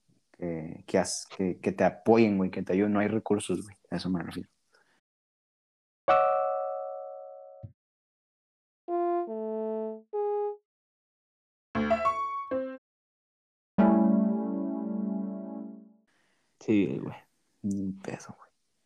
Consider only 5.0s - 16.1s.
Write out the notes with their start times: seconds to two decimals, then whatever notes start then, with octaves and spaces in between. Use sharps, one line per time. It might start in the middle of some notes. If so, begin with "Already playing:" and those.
6.08 C#5 D#5 F#5 D6 E6
8.89 F4
9.28 A3
10.14 G#4
11.75 D2
11.90 E5
12.05 C#6
12.51 C4
13.78 G3 A3 C#4 E4